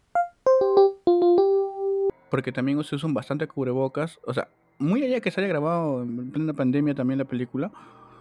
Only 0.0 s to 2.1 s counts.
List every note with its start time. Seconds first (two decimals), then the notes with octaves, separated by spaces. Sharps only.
0.15 F5
0.46 C5
0.61 G4
0.77 G4
1.07 F4
1.22 F4
1.38 G4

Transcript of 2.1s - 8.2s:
porque también se usan bastante cubrebocas, o sea, muy allá que se haya grabado en plena pandemia también la película,